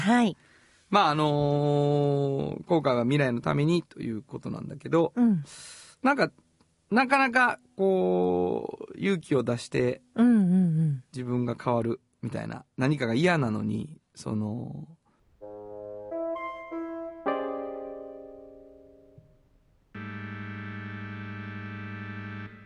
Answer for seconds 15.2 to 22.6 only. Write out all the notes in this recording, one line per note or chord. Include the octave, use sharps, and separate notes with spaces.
G#2
E4
C6
E4
C#4 G4 G#4 C5 D5 D#5
G#2 G3 A3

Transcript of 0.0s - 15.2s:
はい。まあ、あのー、後悔は未来のためにということなんだけど、うん。なんか、なかなか、こう、勇気を出してうんうんうん。自分が変わるみたいな、何かが嫌なのに、その、